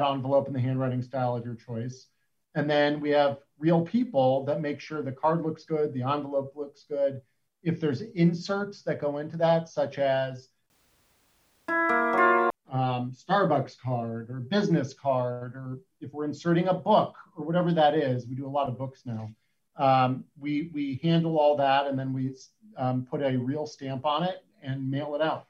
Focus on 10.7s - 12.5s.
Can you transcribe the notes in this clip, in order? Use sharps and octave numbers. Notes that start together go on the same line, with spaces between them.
E4
A#3
F#3 F4